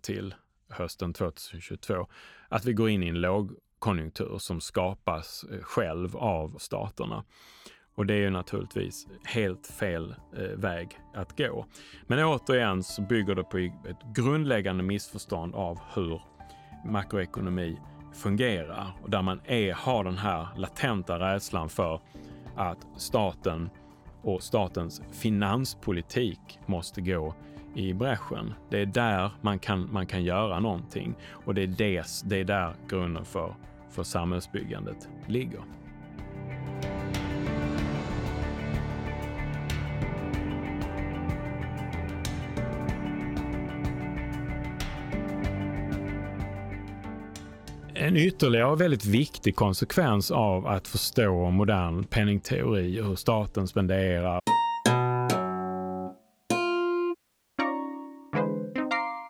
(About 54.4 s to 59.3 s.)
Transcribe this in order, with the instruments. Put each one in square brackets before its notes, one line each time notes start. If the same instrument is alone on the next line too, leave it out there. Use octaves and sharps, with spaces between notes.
[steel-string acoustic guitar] A#5
B2
F#2
F4
[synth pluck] C#4 D#4 F4 D5 A#5 C#6
D3 E3 G#3 B4 C5
C4 D#4
F5 A#5 C6 D6 C7